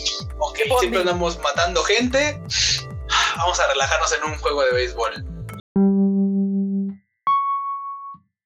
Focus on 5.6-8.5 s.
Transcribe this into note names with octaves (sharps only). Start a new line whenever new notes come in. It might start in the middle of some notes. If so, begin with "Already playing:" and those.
G3
C#6